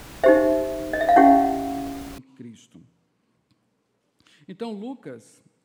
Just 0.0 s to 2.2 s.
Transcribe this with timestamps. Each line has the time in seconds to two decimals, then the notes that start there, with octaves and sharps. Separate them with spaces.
0.24 D#4 G4 C5 E5
0.93 D#5
1.01 E5
1.09 F5
1.16 C#4 E4 G4 F#5